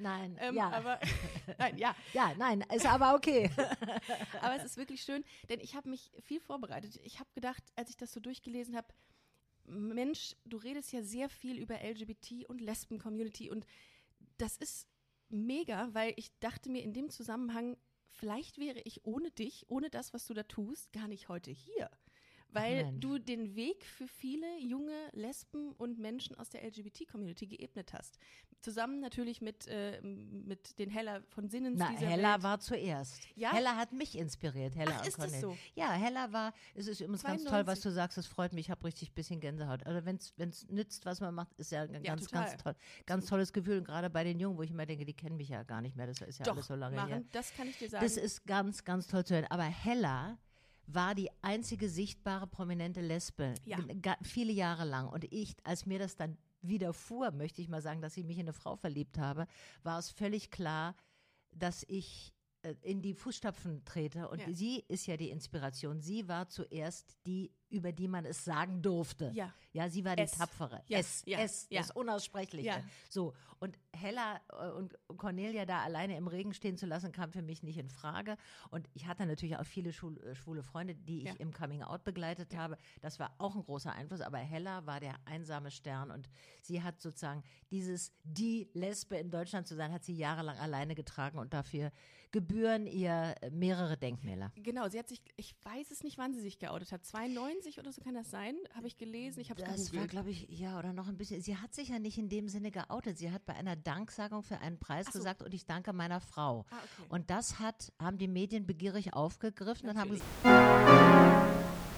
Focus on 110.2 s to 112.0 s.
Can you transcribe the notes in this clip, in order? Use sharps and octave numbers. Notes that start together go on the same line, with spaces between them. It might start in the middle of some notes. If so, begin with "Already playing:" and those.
B2 G#3 B3 F5
C3 F3 G#3 C#4 D5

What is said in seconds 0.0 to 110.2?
Nein, ähm, ja. Aber, nein, ja. Ja, nein, ist aber okay. Aber es ist wirklich schön, denn ich habe mich viel vorbereitet. Ich habe gedacht, als ich das so durchgelesen habe, Mensch, du redest ja sehr viel über LGBT und Lesben-Community und das ist mega, weil ich dachte mir in dem Zusammenhang, vielleicht wäre ich ohne dich, ohne das, was du da tust, gar nicht heute hier. Weil Mensch. du den Weg für viele junge Lesben und Menschen aus der LGBT-Community geebnet hast. Zusammen natürlich mit, äh, mit den Heller von Sinnens Na, Hella Welt. war zuerst. Ja? Hella hat mich inspiriert, Hella Ach, und ist das so? Ja, Hella war, es ist übrigens ganz 92. toll, was du sagst, es freut mich, ich habe richtig ein bisschen Gänsehaut. Also wenn es nützt, was man macht, ist ja ein ganz, total. ganz toll. Ganz tolles Gefühl. Und gerade bei den Jungen, wo ich immer denke, die kennen mich ja gar nicht mehr, das ist ja Doch, alles so lange Maren, her. das kann ich dir sagen. Das ist ganz, ganz toll zu hören. Aber Hella war die einzige sichtbare prominente Lesbe Ja. viele Jahre lang. Und ich, als mir das dann widerfuhr, möchte ich mal sagen, dass ich mich in eine Frau verliebt habe, war es völlig klar, dass ich äh, in die Fußstapfen trete. Und Ja. sie ist ja die Inspiration. Sie war zuerst die, über die man es sagen durfte. Ja. Ja, sie war die Es. Tapfere. Ja, Es, ja, es, ja. das Unaussprechliche. Ja. So, und Hella äh, und Cornelia da alleine im Regen stehen zu lassen, kam für mich nicht in Frage. Und ich hatte natürlich auch viele äh, schwule Freunde, die ich im Coming Out begleitet habe. Das war auch ein großer Einfluss, aber Hella war der einsame Stern und sie hat sozusagen dieses die Lesbe in Deutschland zu sein, hat sie jahrelang alleine getragen und dafür gebühren ihr mehrere Denkmäler. Genau, sie hat sich, ich weiß es nicht, wann sie sich geoutet hat. 92 oder so kann das sein? Habe ich gelesen. Ich habe Das war, glaube ich, ja, oder noch ein bisschen. Sie hat sich ja nicht in dem Sinne geoutet. Sie hat bei einer Danksagung für einen Preis so. gesagt und ich danke meiner Frau. Ah, okay. Und das hat, haben die Medien begierig aufgegriffen und haben Natürlich.